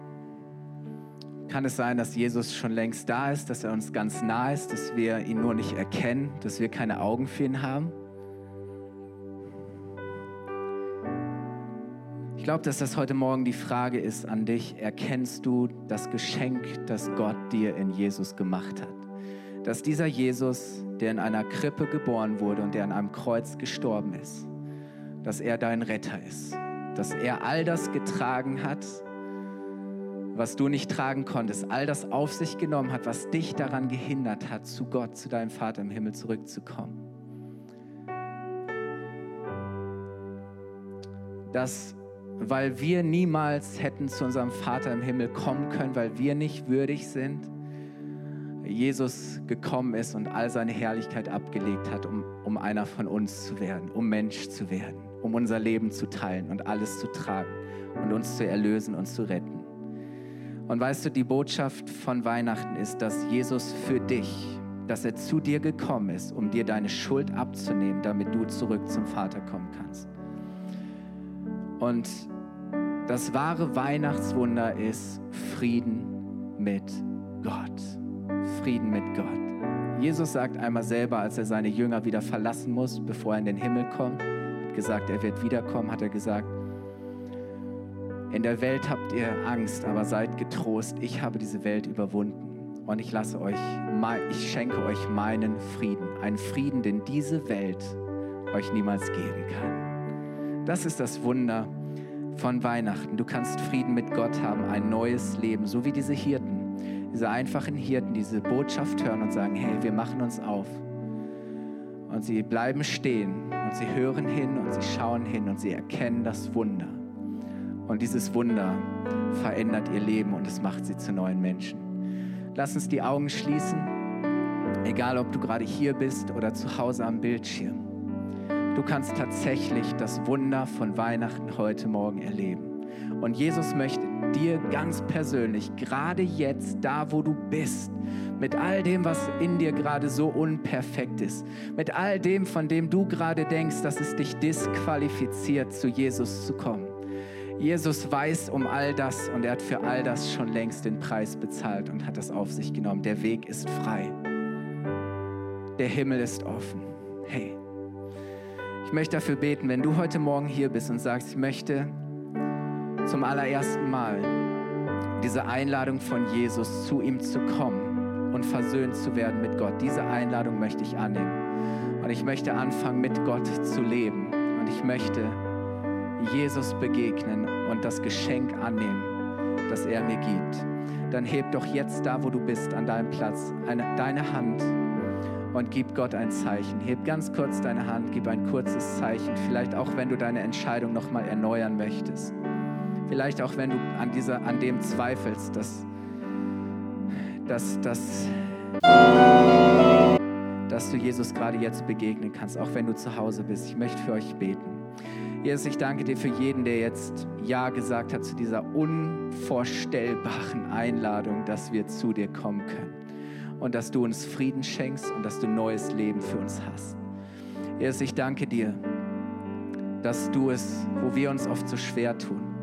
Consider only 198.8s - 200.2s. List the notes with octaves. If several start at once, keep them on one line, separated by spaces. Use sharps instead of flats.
F2 D3 F#3 B3 F5
F#5
F5
E5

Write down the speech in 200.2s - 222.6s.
dass du Jesus gerade jetzt begegnen kannst, auch wenn du zu Hause bist. Ich möchte für euch beten. Jesus, ich danke dir für jeden, der jetzt Ja gesagt hat zu dieser unvorstellbaren Einladung, dass wir zu dir kommen können und dass du uns Frieden schenkst und dass du neues Leben für uns hast. Jesus, ich danke dir, dass du es, wo wir uns oft so schwer tun